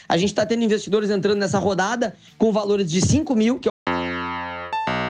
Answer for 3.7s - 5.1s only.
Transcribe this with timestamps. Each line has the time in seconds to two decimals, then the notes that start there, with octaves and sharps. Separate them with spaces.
3.87 F2
4.73 A5
4.87 B1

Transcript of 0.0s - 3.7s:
A gente está tendo investidores entrando nessa rodada com valores de 5 mil, que é